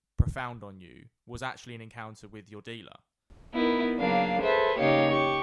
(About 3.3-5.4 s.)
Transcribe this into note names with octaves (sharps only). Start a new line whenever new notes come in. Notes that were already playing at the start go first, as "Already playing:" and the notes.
B3 D#4 E4 A#4
C#3 F#3 A#3 D4 F5
G#4 A4 B4 C5 E5
C#3 A#3 D#4 G4 C#5 F5
G4 C#6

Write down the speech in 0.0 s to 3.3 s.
profound on you was actually an encounter with your dealer.